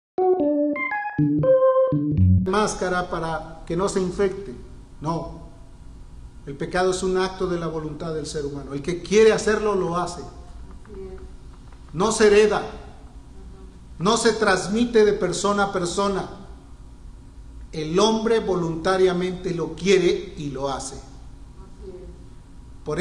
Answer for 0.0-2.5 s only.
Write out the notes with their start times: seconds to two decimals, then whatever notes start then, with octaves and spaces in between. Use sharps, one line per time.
0.18 F#4
0.40 D4
0.76 C6
0.91 G#5
1.18 D3
1.43 C5
1.92 D3
2.17 F#2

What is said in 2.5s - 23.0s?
máscara para que no se infecte. No, el pecado es un acto de la voluntad del ser humano. El que quiere hacerlo lo hace. No se hereda, no se transmite de persona a persona. El hombre voluntariamente lo quiere y lo hace. Por